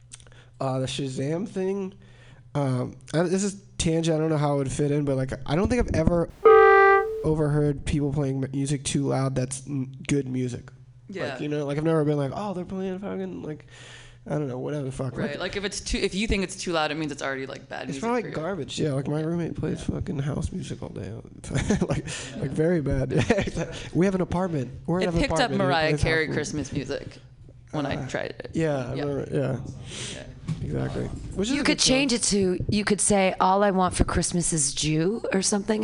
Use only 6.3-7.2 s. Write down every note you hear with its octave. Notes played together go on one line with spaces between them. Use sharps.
G4 A4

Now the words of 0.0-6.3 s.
uh, the Shazam thing. Um, I- this is tangent. I don't know how it would fit in, but like I don't think I've ever